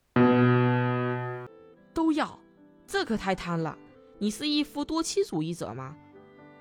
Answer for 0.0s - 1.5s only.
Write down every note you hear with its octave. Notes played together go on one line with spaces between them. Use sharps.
B2